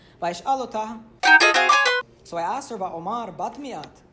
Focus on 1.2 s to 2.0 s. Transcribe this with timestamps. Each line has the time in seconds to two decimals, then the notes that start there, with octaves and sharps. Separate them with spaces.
1.23 D#4 G4 F#5
1.40 F4 G#4 A4 D#5
1.54 C4 F#4 G#4 F5
1.69 C#5 G#5 C6 D6
1.85 B4 C6